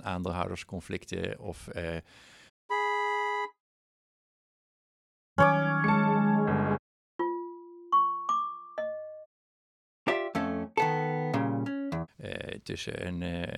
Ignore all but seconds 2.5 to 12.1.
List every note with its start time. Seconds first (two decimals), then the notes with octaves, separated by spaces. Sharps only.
2.70 G#4 B5
5.38 D#3 F#3 G3 C#4 C#5 D6
5.84 G#3 A5 C#7
6.47 G1
7.19 F4
7.92 C#6
8.29 D6
8.78 D#5
10.08 F4 G4 D5 E5
10.35 F2 A3 C#4
10.77 D#3 B3 A4
11.33 A#2 C#3 G3
11.66 C#4
11.92 E2